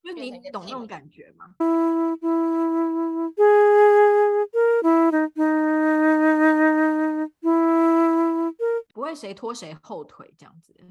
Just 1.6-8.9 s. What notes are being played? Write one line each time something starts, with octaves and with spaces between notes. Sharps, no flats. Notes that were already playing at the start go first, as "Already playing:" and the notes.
Already playing: E4
E4
G#4
A#4
E4
D#4
D#4
E4
A#4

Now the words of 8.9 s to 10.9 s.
不会谁拖谁后腿这样子。